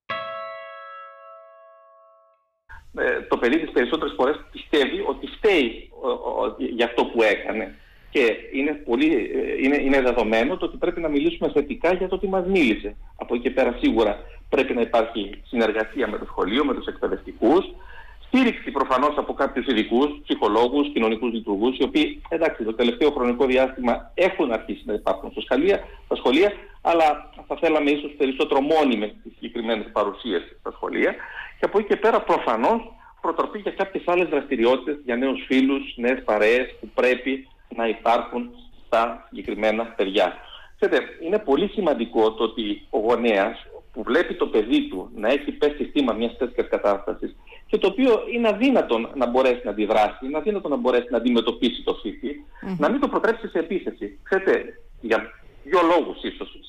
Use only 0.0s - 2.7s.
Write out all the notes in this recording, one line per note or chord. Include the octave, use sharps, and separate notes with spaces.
C#5 E5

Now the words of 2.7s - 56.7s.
ε, το παιδί τις περισσότερες φορές πιστεύει ότι φταίει για αυτό που έκανε. Και είναι, πολύ, ε, είναι, είναι δεδομένο το ότι πρέπει να μιλήσουμε θετικά για το ότι μας μίλησε. Από εκεί και πέρα σίγουρα πρέπει να υπάρχει συνεργασία με το σχολείο, με τους εκπαιδευτικούς, στήριξη προφανώς από κάποιους ειδικούς, ψυχολόγους, κοινωνικούς λειτουργούς, οι οποίοι εντάξει το τελευταίο χρονικό διάστημα έχουν αρχίσει να υπάρχουν στα σχολεία, στα σχολεία αλλά θα θέλαμε ίσως περισσότερο μόνιμες τις συγκεκριμένες παρουσίες στα σχολεία και από εκεί και πέρα προφανώς προτροπή για κάποιες άλλες δραστηριότητες, για νέους φίλους, νέες παρέες που πρέπει να υπάρχουν στα συγκεκριμένα παιδιά. Ξέρετε, είναι πολύ σημαντικό το ότι ο γονέας που βλέπει το παιδί του να έχει πέσει θύμα μιας τέτοιας κατάστασης και το οποίο είναι αδύνατο να μπορέσει να αντιδράσει, είναι αδύνατο να μπορέσει να αντιμετωπίσει το φυση να μην το προτρέψει σε επίθεση. Ξέρετε, για δύο λόγους ίσως.